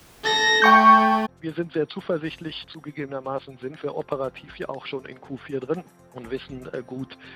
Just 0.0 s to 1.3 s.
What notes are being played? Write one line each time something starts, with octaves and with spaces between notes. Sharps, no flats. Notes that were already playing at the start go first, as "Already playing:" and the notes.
A4 A#6
A3 G5 C#6 G6